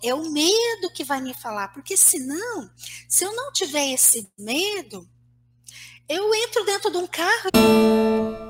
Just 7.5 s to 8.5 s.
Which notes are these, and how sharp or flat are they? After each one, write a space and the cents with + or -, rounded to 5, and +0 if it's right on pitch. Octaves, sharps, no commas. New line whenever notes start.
A3 +0 E4 +40 D5 +10